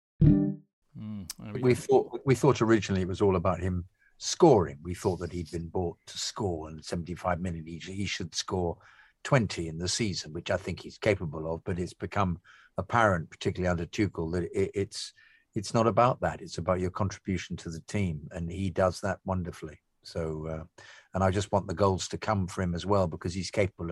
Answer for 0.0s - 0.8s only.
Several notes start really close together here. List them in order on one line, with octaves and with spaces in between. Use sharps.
E3 D#3 D4 G3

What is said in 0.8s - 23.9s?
Mm, we, we thought we thought originally it was all about him scoring. We thought that he'd been bought to score and 75 million. He, he should score 20 in the season, which I think he's capable of. But it's become apparent, particularly under Tuchel, that it, it's it's not about that. It's about your contribution to the team, and he does that wonderfully. So, uh, and I just want the goals to come for him as well because he's capable